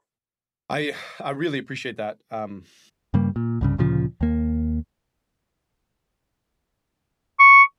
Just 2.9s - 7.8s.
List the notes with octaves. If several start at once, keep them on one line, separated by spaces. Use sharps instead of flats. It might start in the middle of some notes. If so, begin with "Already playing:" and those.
G2 C#3 G3 A#3
A#2
C2 G2 C#3
D2 A#2 C#3 F3
D#2 A#3
C#6